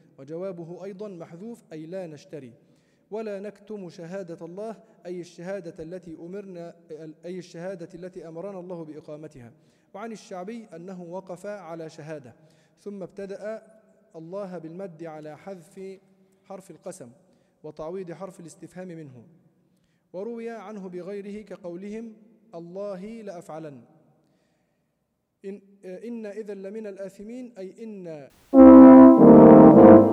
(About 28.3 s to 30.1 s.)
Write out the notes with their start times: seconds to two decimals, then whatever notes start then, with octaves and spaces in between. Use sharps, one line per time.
28.55 C4 E4
29.18 D#3 G3 A3 A#3 C4
29.73 G#2 G3 A3 A#3 E4 C5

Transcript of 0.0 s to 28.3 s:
وجوابه أيضا محذوف أي لا نشتري. ولا نكتم شهادة الله أي الشهادة التي أمرنا أي الشهادة التي أمرنا الله بإقامتها. وعن الشعبي أنه وقف على شهادة ثم ابتدأ الله بالمد على حذف حرف القسم وتعويض حرف الاستفهام منه. وروي عنه بغيره كقولهم الله لأفعلن. إن, إن إذا لمن الآثمين أي إن